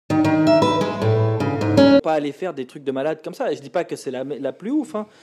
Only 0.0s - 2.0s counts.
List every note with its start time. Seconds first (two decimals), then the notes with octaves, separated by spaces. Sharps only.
0.10 D#3
0.24 D#3
0.47 E5
0.62 B4
0.81 G#3
1.02 A2
1.40 C#3
1.61 G#2
1.77 C#4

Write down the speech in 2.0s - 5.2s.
pas aller faire des trucs de malade comme ça. Et je dis pas que c'est la, la plus ouf, hein,